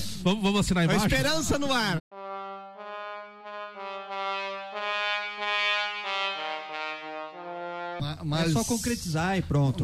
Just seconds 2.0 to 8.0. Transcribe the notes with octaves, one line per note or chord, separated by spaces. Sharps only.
G3
G#3
G#3
G3
G3
G#3
G#3
G3
D#3
D#3
D#3
F3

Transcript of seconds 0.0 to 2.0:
vamos, vamos assinar A embaixo? esperança no ar.